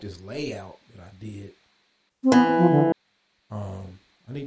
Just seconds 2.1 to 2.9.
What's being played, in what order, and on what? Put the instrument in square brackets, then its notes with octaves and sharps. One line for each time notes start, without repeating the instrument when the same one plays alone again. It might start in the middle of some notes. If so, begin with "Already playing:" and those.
[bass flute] C4
[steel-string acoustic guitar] E3 [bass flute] B3
[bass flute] F3
D3